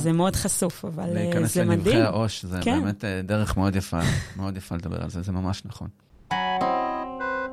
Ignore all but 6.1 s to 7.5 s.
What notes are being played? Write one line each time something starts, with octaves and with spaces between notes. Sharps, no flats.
F#3 G#5 B5
C4 E4 D#5
B4 C5